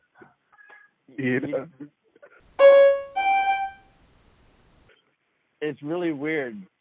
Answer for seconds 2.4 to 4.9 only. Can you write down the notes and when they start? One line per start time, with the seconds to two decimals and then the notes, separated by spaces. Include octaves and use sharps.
2.59 C#5
3.17 G5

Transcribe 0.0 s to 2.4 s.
you know?